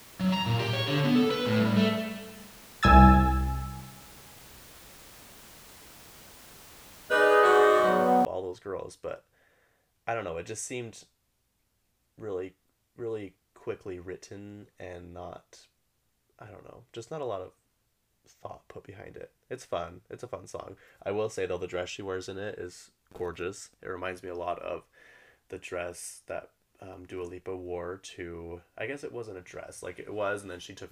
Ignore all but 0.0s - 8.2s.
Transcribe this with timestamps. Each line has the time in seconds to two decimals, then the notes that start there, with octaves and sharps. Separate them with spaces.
0.20 F#3
0.32 A#5
0.46 A#2
0.59 G4
0.73 C#5
0.87 D3
1.04 B3
1.15 A4
1.31 B4
1.46 A2
1.60 G3
1.76 A3
2.83 C2 G#5 E6 A6
7.11 D#4 G#4 B4 D5 D#5
7.44 G#2 F#4
7.82 F#3 B3